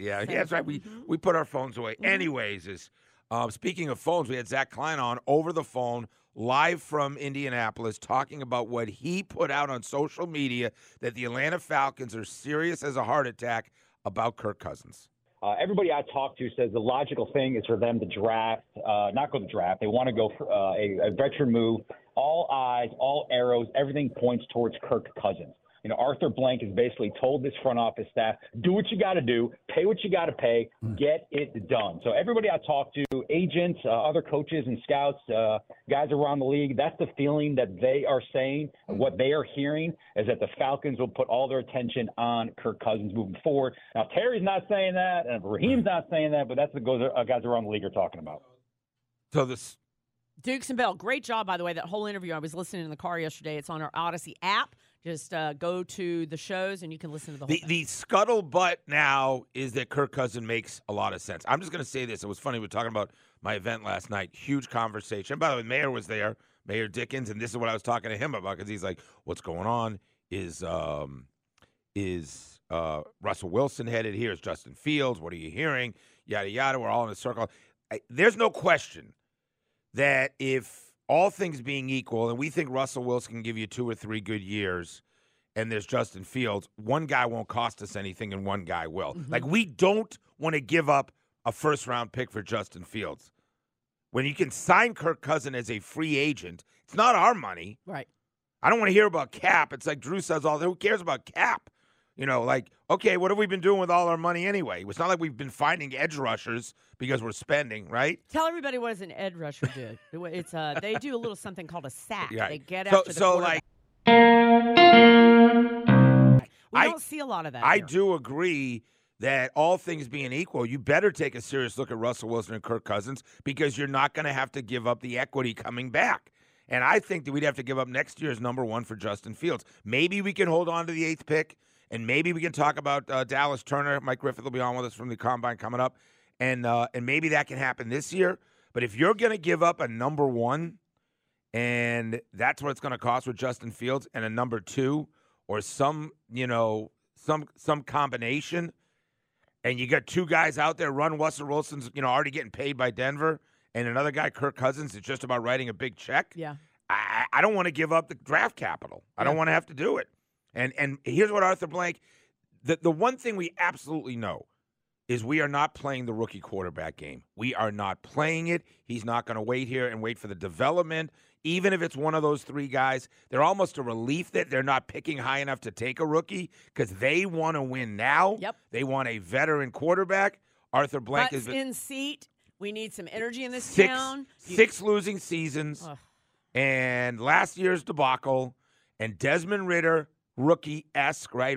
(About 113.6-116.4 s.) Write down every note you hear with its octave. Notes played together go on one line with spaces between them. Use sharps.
A#3
F4
A#3
C2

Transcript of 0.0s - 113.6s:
Yeah, So- yeah, that's right. We Mm-hmm. we put our phones away. Anyways, is um, speaking of phones, we had Zach Klein on over the phone, live from Indianapolis, talking about what he put out on social media that the Atlanta Falcons are serious as a heart attack about Kirk Cousins. Uh, everybody I talk to says the logical thing is for them to draft, uh, not go to draft. They want to go for uh, a, a veteran move. All eyes, all arrows, everything points towards Kirk Cousins. You know, Arthur Blank has basically told this front office staff, do what you got to do, pay what you got to pay, get it done. So everybody I talk to, agents, uh, other coaches and scouts, uh, guys around the league, that's the feeling that they are saying. What they are hearing is that the Falcons will put all their attention on Kirk Cousins moving forward. Now Terry's not saying that, and Raheem's not saying that, but that's what goes, uh, guys around the league are talking about. So this Dukes and Bell, great job by the way. That whole interview, I was listening in the car yesterday. It's on our Odyssey app. Just uh, go to the shows and you can listen to the whole the thing. the scuttlebutt now is that Kirk Cousin makes a lot of sense. I'm just going to say this. It was funny. We were talking about my event last night. Huge conversation. By the way, Mayor was there, Mayor Dickens, and this is what I was talking to him about because he's like, "What's going on? Is um, is uh, Russell Wilson headed here? Is Justin Fields? What are you hearing? Yada yada. We're all in a circle. I, there's no question that if all things being equal, and we think Russell Wilson can give you two or three good years, and there's Justin Fields, one guy won't cost us anything, and one guy will. Mm-hmm. Like we don't want to give up a first round pick for Justin Fields. When you can sign Kirk Cousin as a free agent, it's not our money. right. I don't want to hear about cap. It's like Drew says all. Who cares about cap? You know, like okay, what have we been doing with all our money anyway? It's not like we've been finding edge rushers because we're spending, right? Tell everybody what does an edge rusher do. It's uh, they do a little something called a sack. Yeah. They get So- after the so, quarterback.